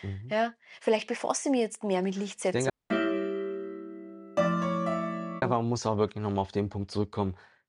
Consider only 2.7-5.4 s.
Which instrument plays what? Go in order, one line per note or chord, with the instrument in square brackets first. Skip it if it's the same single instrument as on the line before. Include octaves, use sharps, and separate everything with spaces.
[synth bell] G3 A#3 E4 G4 C#5 [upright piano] E5
[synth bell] F3 A3 E4 [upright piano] D5
[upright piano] C#5
E5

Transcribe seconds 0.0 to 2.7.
Mhm. Ja? Vielleicht befasse ich mich jetzt mehr mit Ich denke Lichtsetzung.